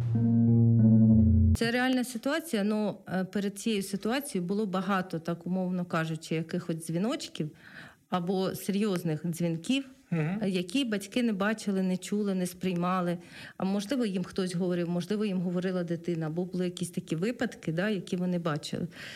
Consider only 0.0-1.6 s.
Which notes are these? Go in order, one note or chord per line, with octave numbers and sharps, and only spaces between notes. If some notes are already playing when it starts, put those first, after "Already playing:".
Already playing: A#2
A#3
A#2
A3
F2